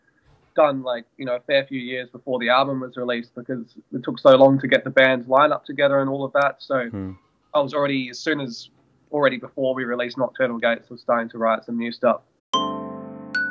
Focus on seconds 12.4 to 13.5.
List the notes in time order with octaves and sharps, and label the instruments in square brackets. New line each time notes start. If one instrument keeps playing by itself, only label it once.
[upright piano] G2 D3 A3 C4 [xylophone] C6
[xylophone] F#6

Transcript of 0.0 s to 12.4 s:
done like you know a fair few years before the album was released because it took so long to get the band's lineup together and all of that. So Hmm. I was already as soon as already before we released Nocturnal Gates was starting to write some new stuff.